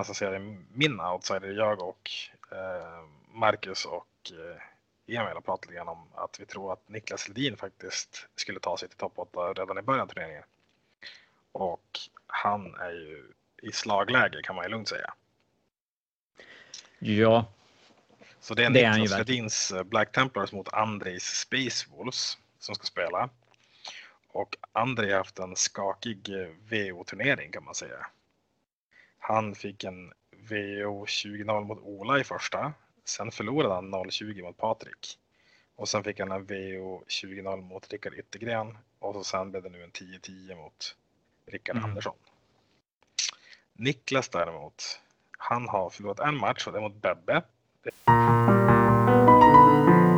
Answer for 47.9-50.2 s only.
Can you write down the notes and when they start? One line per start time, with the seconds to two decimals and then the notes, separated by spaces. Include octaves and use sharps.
48.07 A#2 A#5
48.27 A#2
48.48 G3
48.68 A#2
48.88 A#2
49.07 B3
49.27 D#4 B5
49.41 A#5
49.47 D3
49.54 B5
49.67 D3
49.87 F3